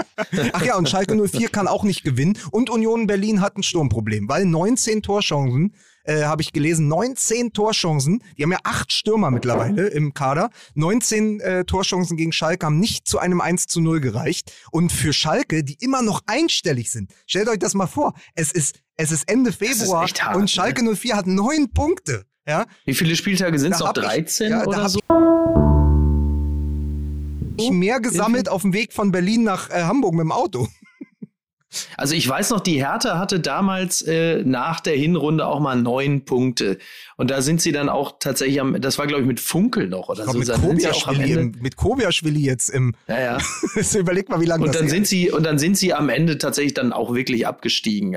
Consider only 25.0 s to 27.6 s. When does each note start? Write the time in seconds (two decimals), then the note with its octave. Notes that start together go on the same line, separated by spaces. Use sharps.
25.10 E4
25.56 D2